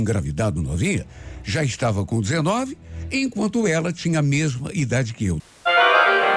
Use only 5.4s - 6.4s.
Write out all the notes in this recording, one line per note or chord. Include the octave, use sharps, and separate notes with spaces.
F3 F5
D#4 E4 F#4 G4 B4
G#4 A#4 C5 C#5 D#5 F5
A#3 G4
A#2 D3 D#3 F3 G3